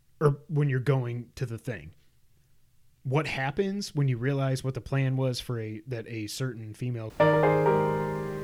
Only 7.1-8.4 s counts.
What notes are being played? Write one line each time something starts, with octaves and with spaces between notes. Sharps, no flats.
D#3 A#4 D5
A#4
D#3 G#4 C5
G#3 G4 A#4